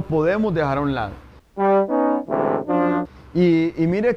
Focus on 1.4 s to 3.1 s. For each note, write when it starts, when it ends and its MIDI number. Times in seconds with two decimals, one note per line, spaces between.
1.58 1.81 55
1.89 2.18 59
1.89 2.18 61
1.89 2.18 63
2.28 2.58 33
2.28 2.58 38
2.28 2.58 45
2.28 2.58 48
2.28 2.58 52
2.28 2.58 56
2.67 3.00 42
2.67 3.00 53
2.67 3.00 62